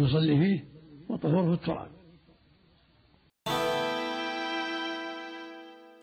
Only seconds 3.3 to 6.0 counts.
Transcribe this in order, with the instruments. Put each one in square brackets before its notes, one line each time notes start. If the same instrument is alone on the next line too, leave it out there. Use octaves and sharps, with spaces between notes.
[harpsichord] A3 B3 [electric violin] E4 G5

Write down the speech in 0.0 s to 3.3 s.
يصلي فيه وطهوره التراب.